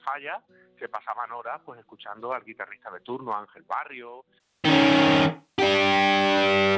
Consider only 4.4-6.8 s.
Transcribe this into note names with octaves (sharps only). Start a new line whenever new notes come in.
D#3 C#4
D4 G4